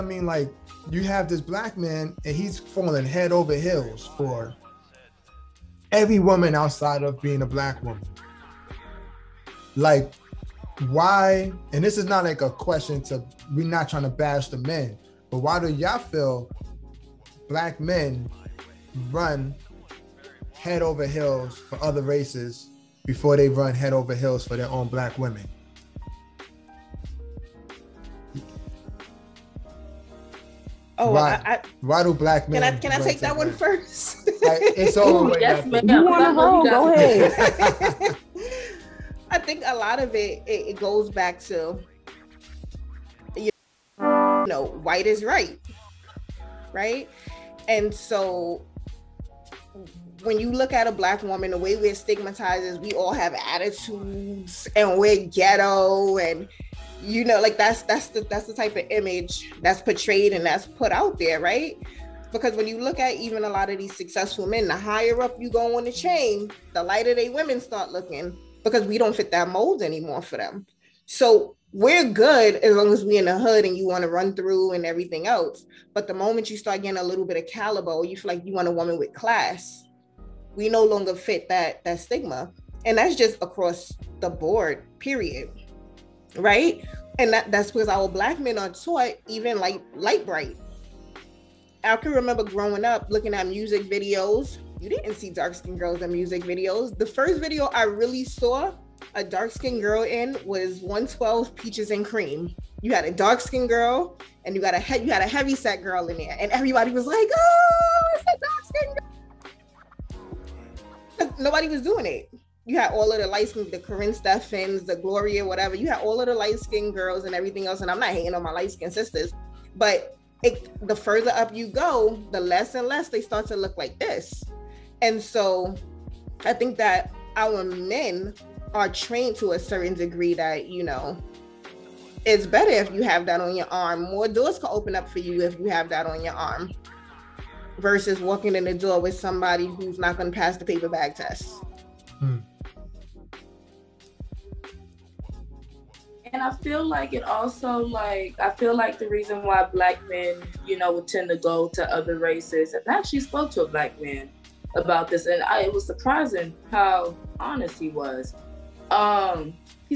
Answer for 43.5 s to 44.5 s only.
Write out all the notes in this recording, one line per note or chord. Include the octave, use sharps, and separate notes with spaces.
G3 B3 D4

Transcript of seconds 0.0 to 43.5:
mean like you have this black man and he's falling head over heels for every woman outside of being a black woman like why and this is not like a question to we're not trying to bash the men but why do y'all feel black men run head over heels for other races before they run head over heels for their own black women. Oh, why, I, I, why do black men? Can I can I take that one first? it's all yes, ma'am. You want to roll? Go ahead. I think a lot of it, it it goes back to you